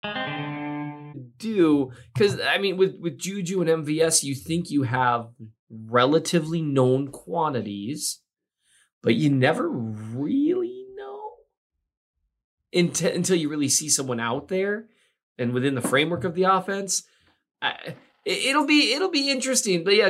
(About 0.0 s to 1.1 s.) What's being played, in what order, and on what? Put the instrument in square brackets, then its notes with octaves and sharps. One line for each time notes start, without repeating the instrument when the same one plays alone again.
[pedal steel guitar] G#3
C4
D3
D3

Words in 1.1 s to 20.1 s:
do? Because I mean, with with Juju and MVS, you think you have relatively known quantities, but you never really know until until you really see someone out there and within the framework of the offense. I, it- It'll be it'll be interesting, but yeah,